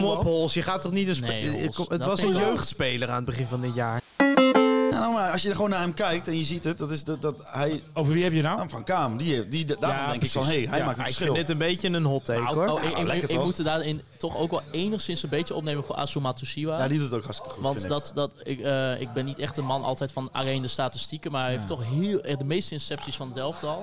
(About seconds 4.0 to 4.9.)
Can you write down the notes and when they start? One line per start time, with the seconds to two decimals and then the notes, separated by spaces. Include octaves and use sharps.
4.20 C#4
4.37 C4
4.55 C4 A4